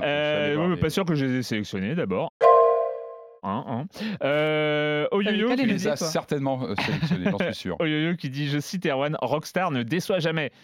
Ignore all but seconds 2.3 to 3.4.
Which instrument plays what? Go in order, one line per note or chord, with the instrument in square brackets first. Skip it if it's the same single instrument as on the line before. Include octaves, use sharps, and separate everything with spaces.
[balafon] A#4 C5 D5 E5 F5 C6